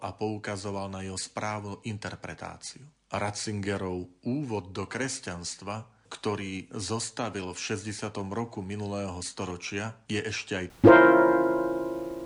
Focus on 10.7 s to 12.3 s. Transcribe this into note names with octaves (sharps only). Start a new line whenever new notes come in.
C#4 E4 F4 A#4 C5